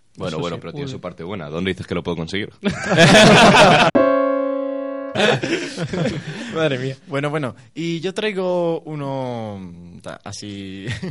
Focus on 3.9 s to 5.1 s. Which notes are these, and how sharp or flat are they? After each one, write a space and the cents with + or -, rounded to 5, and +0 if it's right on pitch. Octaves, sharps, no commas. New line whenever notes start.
C#4 +0 C5 +0 E5 +0